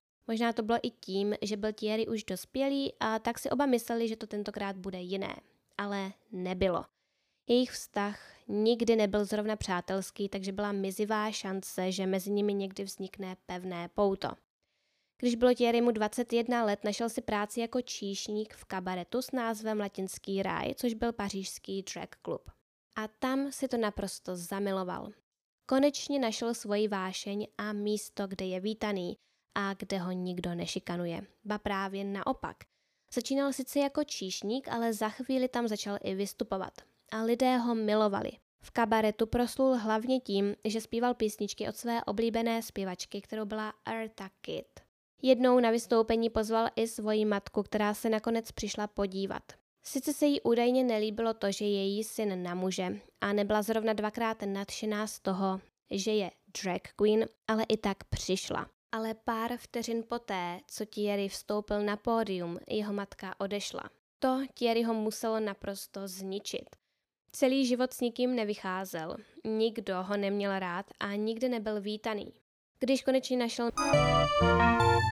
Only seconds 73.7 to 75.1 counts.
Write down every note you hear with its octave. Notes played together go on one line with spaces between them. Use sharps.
C#4 D4 E4 D#6
A#1 E2 D3 B3 D5 E5
E2 F3 F4 A#4
A#3
F#2 A#2 A5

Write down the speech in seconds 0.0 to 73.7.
Možná to bylo i tím, že byl Thierry už dospělý a tak si oba mysleli, že to tentokrát bude jiné. Ale nebylo. Jejich vztah nikdy nebyl zrovna přátelský, takže byla mizivá šance, že mezi nimi někdy vznikne pevné pouto. Když bylo Thierrymu 21 let, našel si práci jako číšník v kabaretu s názvem Latinský ráj, což byl pařížský drag klub. A tam si to naprosto zamiloval. Konečně našel svoji vášeň a místo, kde je vítaný a kde ho nikdo nešikanuje. Ba právě naopak. Začínal sice jako číšník, ale za chvíli tam začal i vystupovat a lidé ho milovali. V kabaretu proslul hlavně tím, že zpíval písničky od své oblíbené zpěvačky, kterou byla Eartha Kitt. Jednou na vystoupení pozval i svoji matku, která se nakonec přišla podívat. Sice se jí údajně nelíbilo to, že je její syn na muže a nebyla zrovna dvakrát nadšená z toho, že je drag queen, ale i tak přišla. Ale pár vteřin poté, co Thierry vstoupil na pódium, jeho matka odešla. To Thierryho muselo naprosto zničit. Celý život s nikým nevycházel, nikdo ho neměl rád a nikdy nebyl vítaný. Když konečně našel